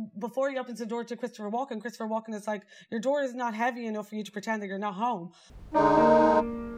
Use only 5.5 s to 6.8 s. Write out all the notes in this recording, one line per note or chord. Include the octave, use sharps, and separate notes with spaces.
D3 G#3 D4 D#4
A#3